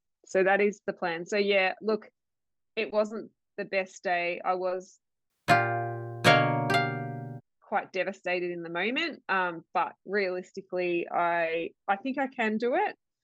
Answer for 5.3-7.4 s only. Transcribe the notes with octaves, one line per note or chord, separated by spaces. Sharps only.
A#2 F4 G4
B2 D3 A#3 A#4 C#5 F5
G4 F5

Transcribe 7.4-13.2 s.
quite devastated in the moment, um, but realistically, I I think I can do it